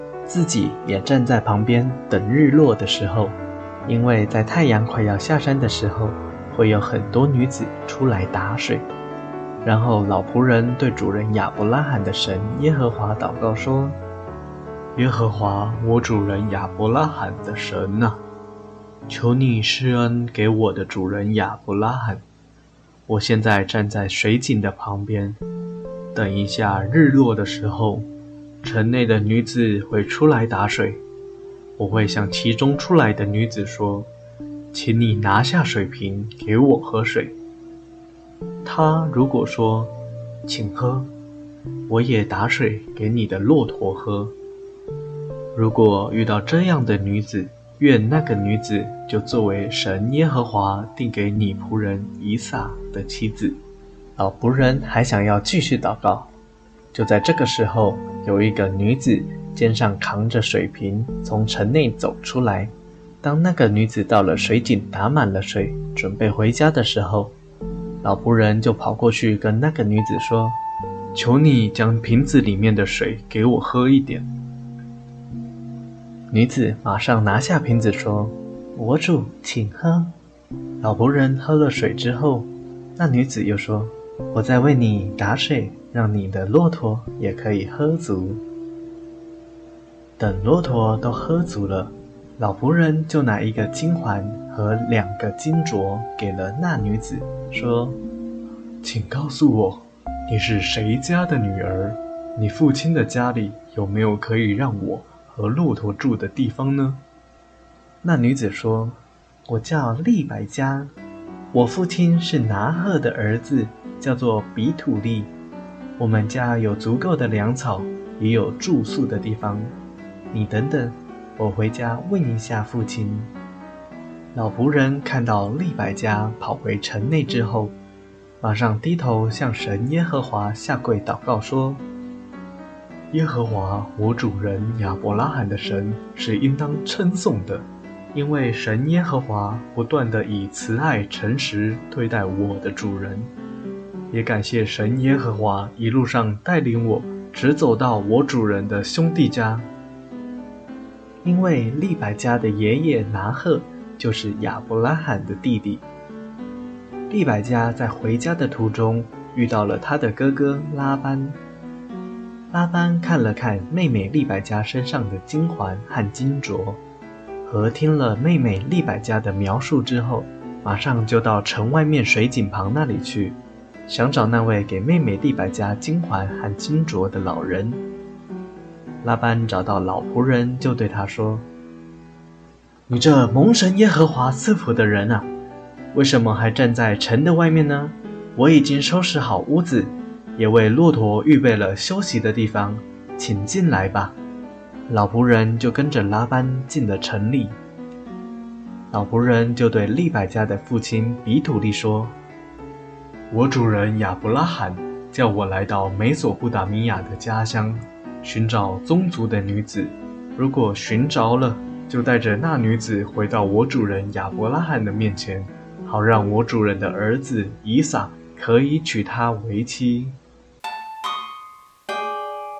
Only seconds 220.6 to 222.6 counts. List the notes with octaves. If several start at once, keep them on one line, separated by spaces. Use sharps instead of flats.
A5
C6 C#6 D#6
G#4 D5 G5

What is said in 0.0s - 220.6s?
自己也站在旁边等日落的时候，因为在太阳快要下山的时候。会有很多女子出来打水，然后老仆人对主人亚伯拉罕的神耶和华祷告说：“耶和华，我主人亚伯拉罕的神呐，求你施恩给我的主人亚伯拉罕。我现在站在水井的旁边，等一下日落的时候，城内的女子会出来打水，我会向其中出来的女子说。”请你拿下水瓶给我喝水。他如果说，请喝，我也打水给你的骆驼喝。如果遇到这样的女子，愿那个女子就作为神耶和华定给你仆人以撒的妻子。老仆人还想要继续祷告，就在这个时候，有一个女子肩上扛着水瓶从城内走出来。当那个女子到了水井打满了水，准备回家的时候，老仆人就跑过去跟那个女子说：“求你将瓶子里面的水给我喝一点。”女子马上拿下瓶子说：“我主，请喝。”老仆人喝了水之后，那女子又说：“我在为你打水，让你的骆驼也可以喝足。”等骆驼都喝足了。老仆人就拿一个金环和两个金镯给了那女子，说：“请告诉我，你是谁家的女儿？你父亲的家里有没有可以让我和骆驼住的地方呢？”那女子说：“我叫利百加，我父亲是拿鹤的儿子，叫做比土利。我们家有足够的粮草，也有住宿的地方。你等等。”我回家问一下父亲。老仆人看到利百加跑回城内之后，马上低头向神耶和华下跪祷告说：“耶和华我主人亚伯拉罕的神是应当称颂的，因为神耶和华不断地以慈爱诚实对待我的主人。也感谢神耶和华一路上带领我直走到我主人的兄弟家，因为利百加的爷爷拿赫就是亚伯拉罕的弟弟。利百加在回家的途中遇到了他的哥哥拉班。拉班看了看妹妹利百加身上的金环和金镯，和听了妹妹利百加的描述之后，马上就到城外面水井旁那里去，想找那位给妹妹利百加金环和金镯的老人。拉班找到老仆人，就对他说：“你这蒙神耶和华赐福的人啊！”为什么还站在城的外面呢？我已经收拾好屋子，也为骆驼预备了休息的地方，请进来吧。老仆人就跟着拉班进了城里。老仆人就对利百加的父亲比土利说：“我主人亚伯拉罕叫我来到美索不达米亚的家乡，寻找宗族的女子。如果寻着了，就带着那女子回到我主人亚伯拉罕的面前。”好让我主人的儿子以撒可以娶她为妻，